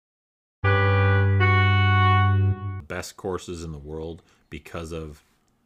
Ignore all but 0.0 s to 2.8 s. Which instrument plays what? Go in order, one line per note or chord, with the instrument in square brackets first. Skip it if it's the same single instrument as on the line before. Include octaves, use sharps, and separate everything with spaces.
[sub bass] G2 [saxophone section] C#4 G4 B4
[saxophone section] F#4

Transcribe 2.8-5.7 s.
best courses in the world because of